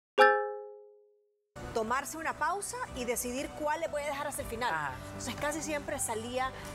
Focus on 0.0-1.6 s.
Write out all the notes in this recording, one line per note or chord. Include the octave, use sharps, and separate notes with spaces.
G#4 C5 G#5 E6 G6 A6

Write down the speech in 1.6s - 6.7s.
tomarse una pausa y decidir cuál le voy a dejar hasta el final. Entonces casi siempre salía